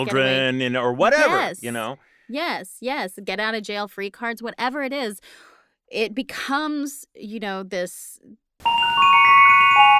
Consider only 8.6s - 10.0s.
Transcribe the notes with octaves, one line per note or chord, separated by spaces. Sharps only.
A#5 F7
F7
F#6
F7
C#6 D#7
A#5 C#7
C#6 B6
C#7
F#6 D#7
F#6 F7
D#7
G#5 F7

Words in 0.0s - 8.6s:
get away- children and or whatever, Yes. you know. Yes, yes. Get out of jail free cards, whatever it is. It becomes, you know, this,